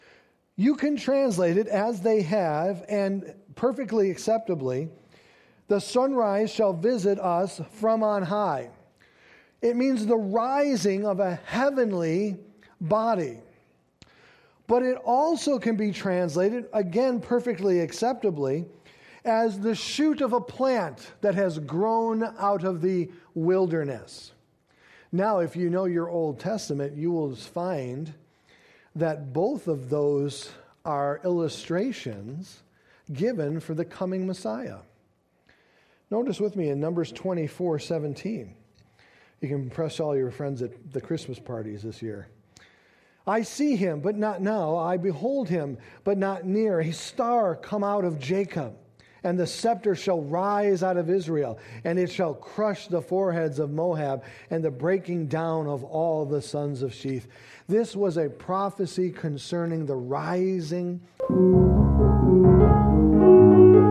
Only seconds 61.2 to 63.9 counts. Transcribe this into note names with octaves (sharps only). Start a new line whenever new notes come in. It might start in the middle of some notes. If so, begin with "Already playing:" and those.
Already playing: C5
F#3
C#2
C#2
C3 G#4
F#3
C#2
G#4
C#2
D#3
G#3
F#4
G#2
F#4
G#2
G#4